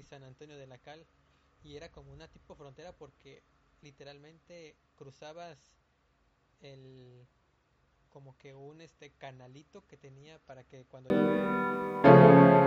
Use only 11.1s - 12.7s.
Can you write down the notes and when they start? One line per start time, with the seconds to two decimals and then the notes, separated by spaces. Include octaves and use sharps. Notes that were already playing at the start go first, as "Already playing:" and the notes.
Already playing: D#3 G3 B3
12.04 C#3 F3 A3 C#4